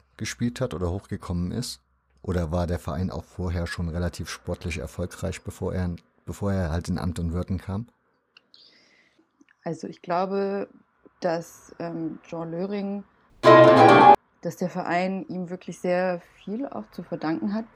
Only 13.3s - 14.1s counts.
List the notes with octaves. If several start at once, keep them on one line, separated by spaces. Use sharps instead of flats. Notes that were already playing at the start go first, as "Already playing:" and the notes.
C3 E4 F4 A4 D#5
A#2 C4
E4 G#4 B4 D5 G5
F#3 A3 A#3 D4 G4
G#5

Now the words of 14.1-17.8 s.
dass der Verein ihm wirklich sehr viel auch zu verdanken hat.